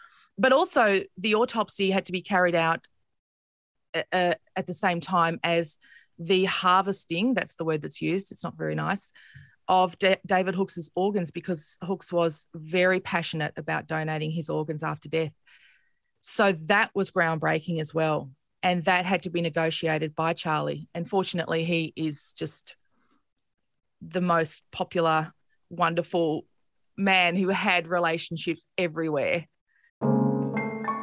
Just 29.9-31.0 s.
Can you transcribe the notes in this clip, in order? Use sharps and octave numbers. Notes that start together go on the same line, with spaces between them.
C#3 G#3 A#3 C4 G#4
A3 C7
C#6 A6